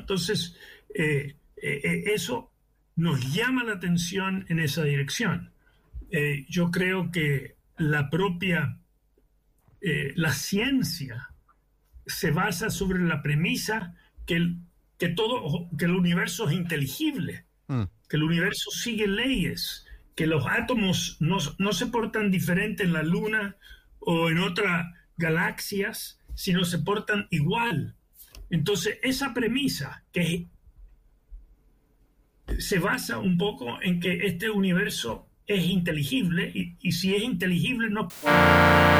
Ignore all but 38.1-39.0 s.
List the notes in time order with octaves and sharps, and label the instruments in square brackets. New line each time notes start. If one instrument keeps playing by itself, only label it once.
[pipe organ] F2 D3 A#3